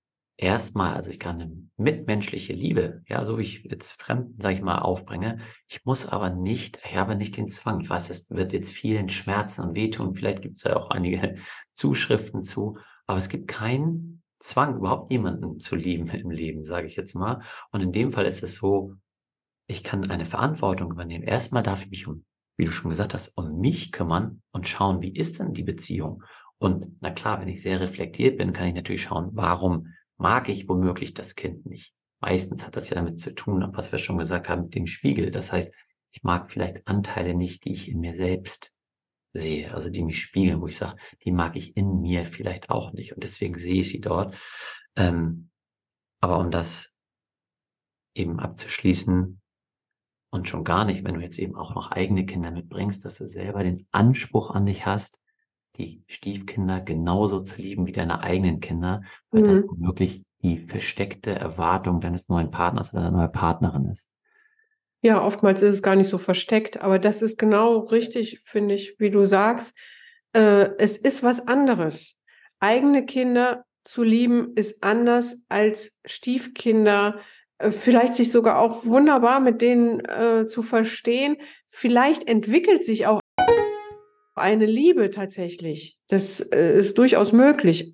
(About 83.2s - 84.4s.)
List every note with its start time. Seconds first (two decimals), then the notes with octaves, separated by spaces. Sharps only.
83.38 F#5
83.48 A#4
83.57 G#4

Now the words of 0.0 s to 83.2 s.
erstmal, also ich kann eine mitmenschliche Liebe, ja, so wie ich jetzt Fremden, sage ich mal, aufbringe. Ich muss aber nicht, ich habe nicht den Zwang. Ich weiß, es wird jetzt vielen Schmerzen und wehtun. Vielleicht gibt es ja auch einige Zuschriften zu, aber es gibt keinen Zwang, überhaupt jemanden zu lieben im Leben, sage ich jetzt mal. Und in dem Fall ist es so, ich kann eine Verantwortung übernehmen. Erstmal darf ich mich um, wie du schon gesagt hast, um mich kümmern und schauen, wie ist denn die Beziehung? Und na klar, wenn ich sehr reflektiert bin, kann ich natürlich schauen, warum mag ich womöglich das Kind nicht. Meistens hat das ja damit zu tun, was wir schon gesagt haben, mit dem Spiegel. Das heißt, ich mag vielleicht Anteile nicht, die ich in mir selbst sehe, also die mich spiegeln, wo ich sage, die mag ich in mir vielleicht auch nicht und deswegen sehe ich sie dort. Ähm, aber um das eben abzuschließen und schon gar nicht, wenn du jetzt eben auch noch eigene Kinder mitbringst, dass du selber den Anspruch an dich hast, die Stiefkinder genauso zu lieben wie deine eigenen Kinder, weil mhm. das wirklich die versteckte Erwartung deines neuen Partners oder deiner neuen Partnerin ist. Ja, oftmals ist es gar nicht so versteckt, aber das ist genau richtig, finde ich, wie du sagst. Äh, es ist was anderes. Eigene Kinder zu lieben ist anders als Stiefkinder vielleicht sich sogar auch wunderbar mit denen äh, zu verstehen. Vielleicht entwickelt sich auch